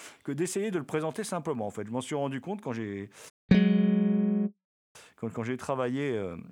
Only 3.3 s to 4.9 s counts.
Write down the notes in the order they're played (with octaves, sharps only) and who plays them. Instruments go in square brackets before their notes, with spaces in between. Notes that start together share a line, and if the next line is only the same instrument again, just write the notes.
[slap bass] F#3 G#3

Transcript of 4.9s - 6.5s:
quand, j'ai travaillé euh,